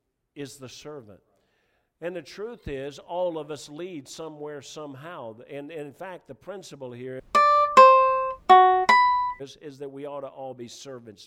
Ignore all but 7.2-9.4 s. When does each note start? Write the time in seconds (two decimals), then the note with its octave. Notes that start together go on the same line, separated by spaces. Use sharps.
7.35 D5
7.77 C5
8.49 F#4
8.89 B5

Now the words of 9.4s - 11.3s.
is, is that we ought to all be servants